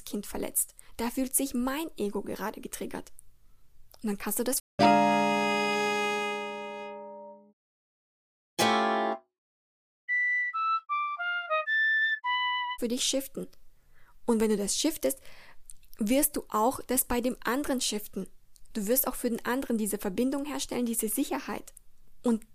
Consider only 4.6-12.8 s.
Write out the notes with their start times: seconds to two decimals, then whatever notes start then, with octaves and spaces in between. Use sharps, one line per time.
4.79 G#3 D4 G#4 D5 F5 A#5
8.59 A3 C#4 E4 F4 G4 G#5
10.08 B6
10.53 E6
10.89 D6
11.18 F5
11.48 D#5
11.66 A6
12.23 B5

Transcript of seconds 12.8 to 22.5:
für dich shiften. Und wenn du das shiftest, wirst du auch das bei dem anderen shiften. Du wirst auch für den anderen diese Verbindung herstellen, diese Sicherheit. Und